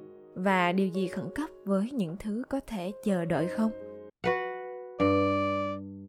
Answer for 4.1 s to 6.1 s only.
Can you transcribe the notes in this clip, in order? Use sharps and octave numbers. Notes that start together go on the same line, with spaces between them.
F#4 B4 F#5
G2 D5